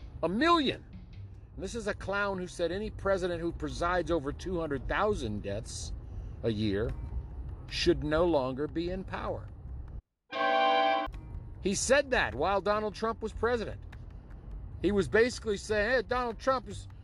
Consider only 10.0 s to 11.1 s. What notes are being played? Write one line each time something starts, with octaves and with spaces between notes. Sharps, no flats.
D4 D#4 B4 C#5 E5 G5 C6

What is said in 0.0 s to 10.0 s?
A million! This is a clown who said any president who presides over 200,000 deaths a year should no longer be in power.